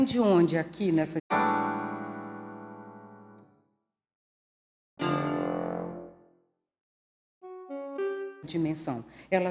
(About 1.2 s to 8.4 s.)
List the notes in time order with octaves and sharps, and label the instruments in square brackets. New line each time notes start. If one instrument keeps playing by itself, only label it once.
[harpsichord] A2 E3 G3 G#3 D4 F#4
[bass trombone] F1 [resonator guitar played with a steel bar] D3 F3 D4
[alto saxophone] F#4
C#4
G4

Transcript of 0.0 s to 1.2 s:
de onde aqui nessa